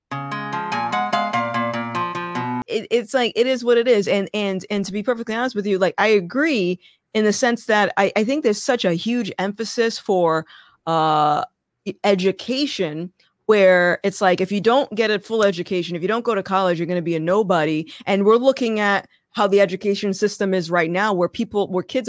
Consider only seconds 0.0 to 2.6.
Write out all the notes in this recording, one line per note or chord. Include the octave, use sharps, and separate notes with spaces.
C#3
G#3
F3
A#2 G#5
G#3 F#5
G#3 F5
A#2 F5
A#2
A#2
F3
F3
B2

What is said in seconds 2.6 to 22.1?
it, it's like, it is what it is. And, and, and to be perfectly honest with you, like, I agree in the sense that I, I think there's such a huge emphasis for uh, education where it's like if you don't get a full education if you don't go to college you're going to be a nobody. And we're looking at how the education system is right now where people where kids